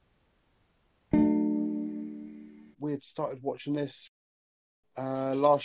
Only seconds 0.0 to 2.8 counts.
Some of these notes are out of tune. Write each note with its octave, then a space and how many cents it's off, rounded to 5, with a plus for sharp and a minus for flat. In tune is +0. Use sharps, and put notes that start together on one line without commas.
F#3 -5 A3 +0 D4 +35